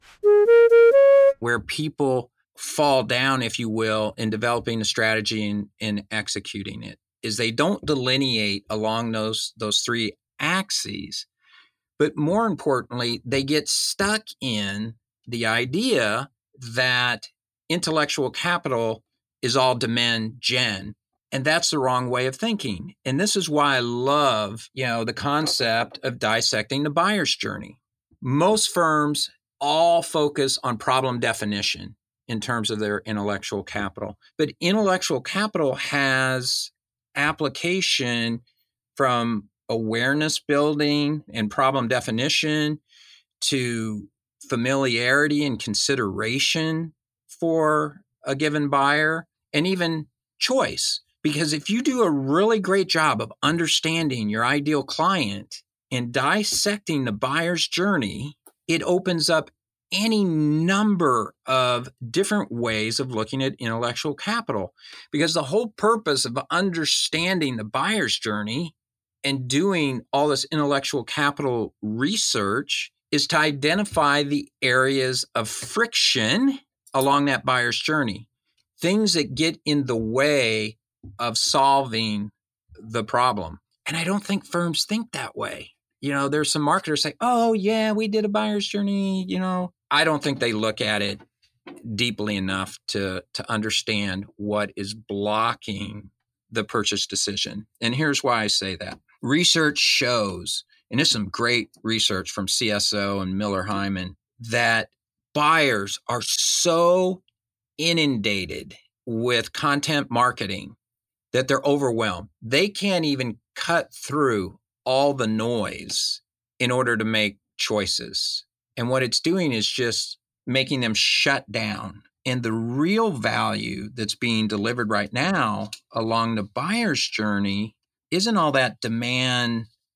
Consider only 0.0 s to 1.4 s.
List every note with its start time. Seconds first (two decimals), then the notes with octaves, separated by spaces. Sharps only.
0.24 G#4
0.47 A#4
0.70 A#4
0.92 C#5